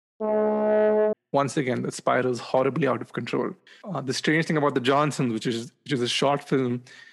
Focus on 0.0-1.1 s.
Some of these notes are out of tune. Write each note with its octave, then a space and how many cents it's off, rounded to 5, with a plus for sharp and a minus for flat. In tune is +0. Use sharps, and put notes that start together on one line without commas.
G#3 +45